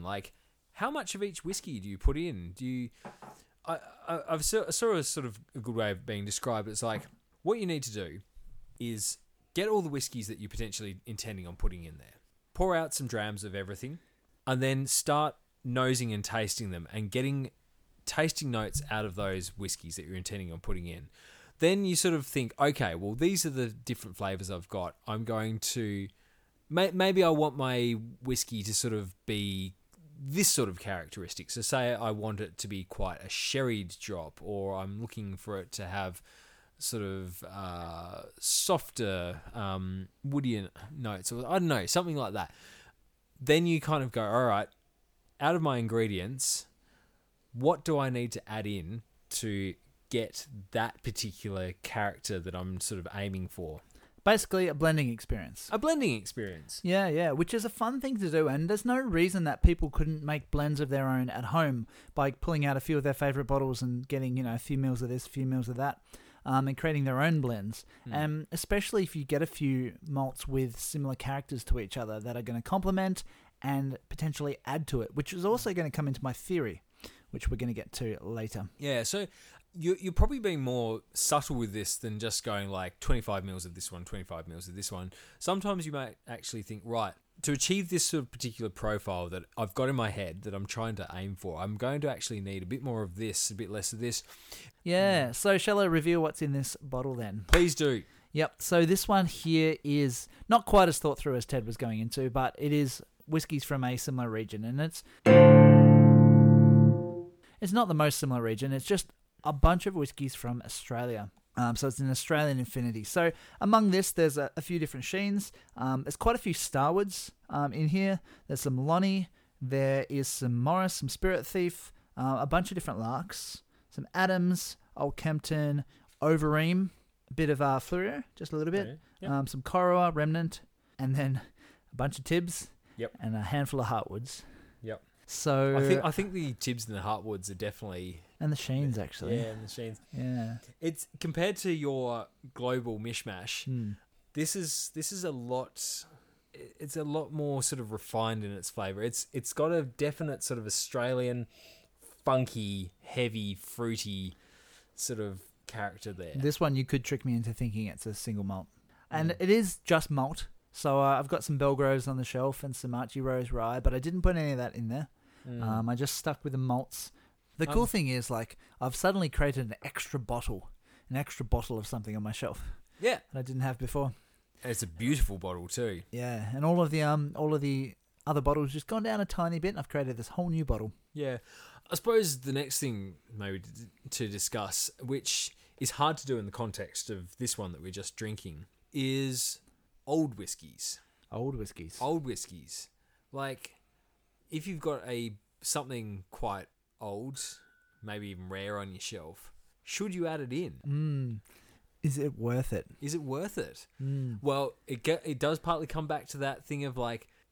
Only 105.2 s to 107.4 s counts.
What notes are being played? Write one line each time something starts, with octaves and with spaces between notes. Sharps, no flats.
A2 D3 F3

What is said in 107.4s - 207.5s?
it's not the most similar region. It's just a bunch of whiskies from Australia. Um, so it's an Australian Infinity. So among this, there's a, a few different Shenes. Um, there's quite a few Starwards um, in here. There's some Lonnie. There is some Morris, some Spirit Thief, uh, a bunch of different larks, some Adams, Old Kempton, Overeem, a bit of uh, Fleur, just a little bit Okay, yep. um, some Corowa remnant, and then a bunch of Tibbs. Yep. And a handful of Heartwoods. So I think I think the Tibbs and the Heartwoods are definitely and the Shenes actually. yeah, and the Shenes. Yeah. It's compared to your global mishmash. Hmm. This is this is a lot. It's a lot more sort of refined in its flavor. It's it's got a definite sort of Australian, funky, heavy, fruity, sort of character there. This one you could trick me into thinking it's a single malt, and Mm. it is just malt. So uh, I've got some Belgroves on the shelf and some Archie Rose rye, but I didn't put any of that in there. Mm. Um, I just stuck with the malts. The cool Um, thing is, like, I've suddenly created an extra bottle, an extra bottle of something on my shelf yeah, that I didn't have before. it's a beautiful bottle too. Yeah, and all of the um, all of the other bottles just gone down a tiny bit, and I've created this whole new bottle. Yeah. I suppose the next thing maybe to- to discuss, which is hard to do in the context of this one that we're just drinking, is old whiskies. Old whiskies. Old whiskies. Like if you've got a something quite old, maybe even rare on your shelf, should you add it in? Mm. Is it worth it? Is it worth it? Mm. Well, it get, it does partly come back to that thing of like